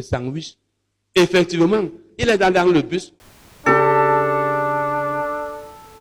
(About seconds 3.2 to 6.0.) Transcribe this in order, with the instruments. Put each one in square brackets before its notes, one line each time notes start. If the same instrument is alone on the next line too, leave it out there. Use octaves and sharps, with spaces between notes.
[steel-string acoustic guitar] C#3 G4 [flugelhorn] D4 [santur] A4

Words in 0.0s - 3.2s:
sandwich. Effectivement, il est dans, dans le bus.